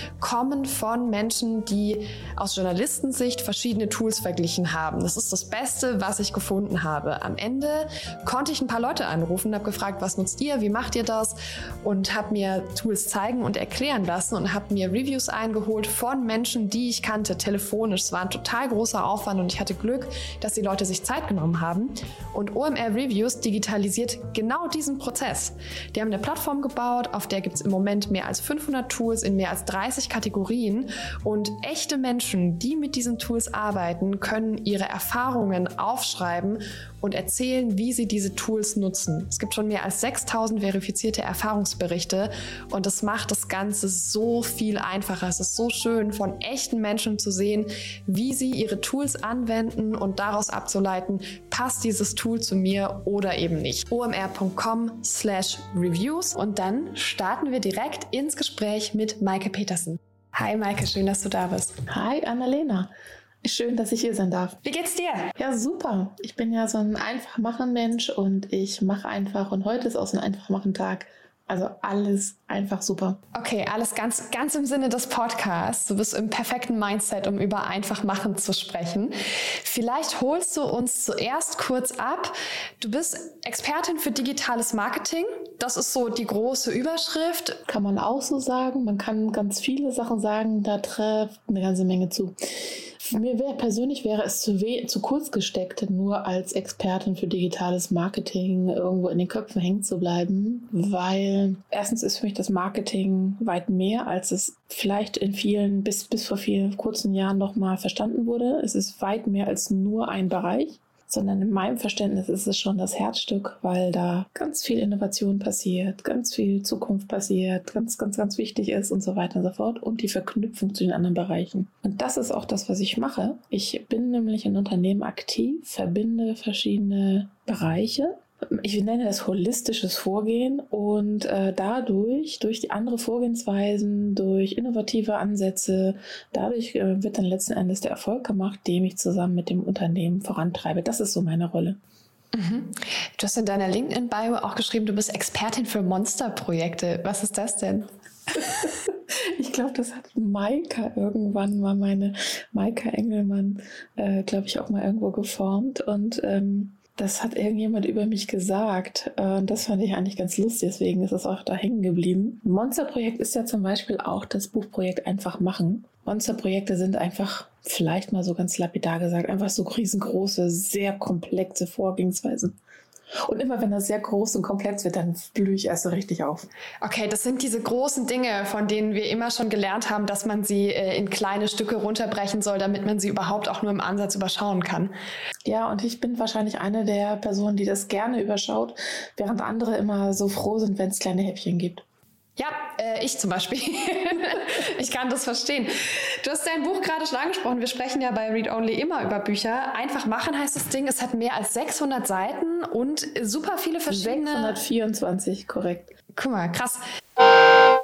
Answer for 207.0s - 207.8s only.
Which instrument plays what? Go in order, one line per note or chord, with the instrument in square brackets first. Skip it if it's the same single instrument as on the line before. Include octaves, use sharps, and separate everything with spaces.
[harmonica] A#4 C5 G5